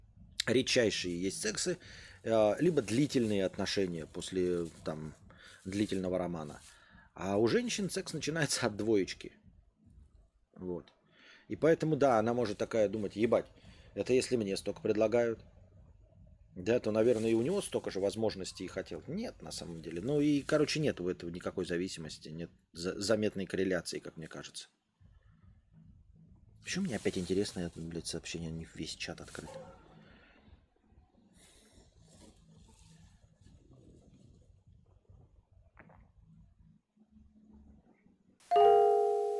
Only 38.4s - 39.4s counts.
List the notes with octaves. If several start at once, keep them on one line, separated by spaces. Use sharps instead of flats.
G#4 A#4 F5 G5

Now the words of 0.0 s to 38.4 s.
редчайшие есть сексы, э, либо длительные отношения после там длительного романа. А у женщин секс начинается от двоечки. Вот. И поэтому, да, она может такая думать, ебать, это если мне столько предлагают, да, то, наверное, и у него столько же возможностей и хотел. Нет, на самом деле. Ну и, короче, нет у этого никакой зависимости, нет заметной корреляции, как мне кажется. Почему мне опять интересно это, блядь, сообщение, не весь чат открыт?